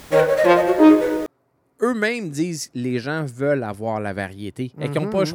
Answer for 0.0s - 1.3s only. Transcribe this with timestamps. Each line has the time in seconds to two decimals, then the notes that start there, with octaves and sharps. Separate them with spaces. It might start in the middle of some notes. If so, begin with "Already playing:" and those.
0.12 D#3 C#5
0.20 B4
0.29 C#5
0.37 D#5
0.45 F3 C#5
0.56 D#5
0.67 F#4
0.78 D#4 G#4
0.89 G#4
1.00 B4